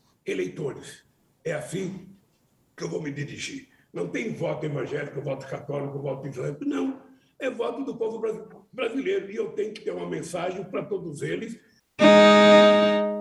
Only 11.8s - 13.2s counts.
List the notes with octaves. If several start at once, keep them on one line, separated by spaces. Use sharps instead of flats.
G#3 D#4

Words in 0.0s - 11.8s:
eleitores. É assim que eu vou me dirigir. Não tem voto evangélico, voto católico, voto islâmico. Não. É voto do povo brasileiro. E eu tenho que ter uma mensagem para todos eles,